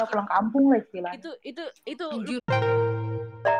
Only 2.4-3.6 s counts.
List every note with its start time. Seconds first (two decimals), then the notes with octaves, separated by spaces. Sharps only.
2.48 A2 A#4 C5 G5
2.62 A#4
3.45 D5 E5 A#5